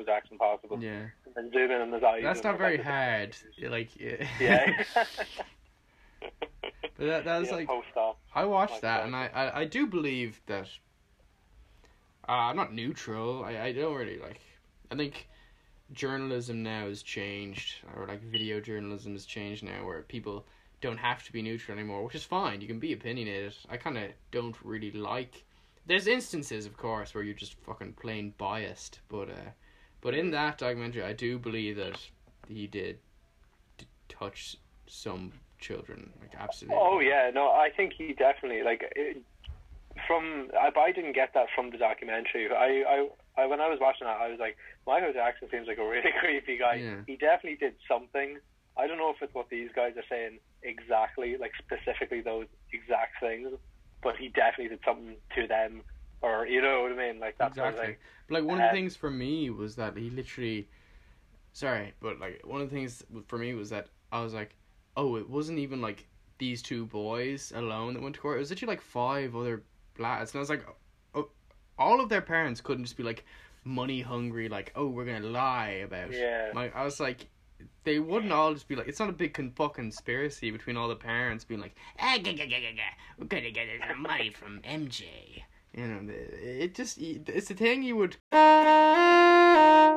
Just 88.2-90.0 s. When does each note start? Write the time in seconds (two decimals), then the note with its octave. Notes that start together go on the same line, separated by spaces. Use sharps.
88.33 D#4
88.65 D#4
88.95 F4
89.55 D#4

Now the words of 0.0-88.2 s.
Jackson possible, Yeah, and zoom in on his eyes. that's not very hard. Like, yeah. Yeah. But that that was yeah, like. I watched Like that, that. and I, I I do believe that. Uh, I'm not neutral. I I don't really like. I think journalism now has changed, or like video journalism has changed now, where people don't have to be neutral anymore, which is fine. You can be opinionated. I kind of don't really like. There's instances, of course, where you're just fucking plain biased, but uh, but in that documentary, I do believe that he did, touch some children, like absolutely. Oh yeah, no, I think he definitely like it, from. I, I didn't get that from the documentary. I, I, I, when I was watching that, I was like, Michael Jackson seems like a really creepy guy. Yeah. He definitely did something. I don't know if it's what these guys are saying exactly, like specifically those exact things, but he definitely did something to them, or you know what I mean, like that sort of thing. But like one of the Um, things for me was that he literally, sorry, but like one of the things for me was that I was like, oh, it wasn't even like these two boys alone that went to court. It was literally like five other lads, and I was like, oh, all of their parents couldn't just be like money hungry, like oh, we're gonna lie about. Yeah. My, I was like. They wouldn't all just be like. It's not a big con- fuck conspiracy between all the parents being like, ah, ga, ga, ga, we're gonna get some money from MJ. You know, it just it's the thing you would